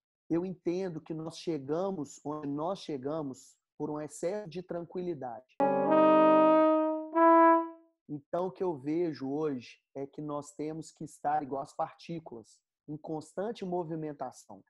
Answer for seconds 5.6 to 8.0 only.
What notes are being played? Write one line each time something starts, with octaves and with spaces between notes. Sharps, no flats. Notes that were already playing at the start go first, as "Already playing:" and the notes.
Already playing: D3 G3 C4 C#4
D#4
E4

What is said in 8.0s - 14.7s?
Então, o que eu vejo hoje é que nós temos que estar igual as partículas, em constante movimentação.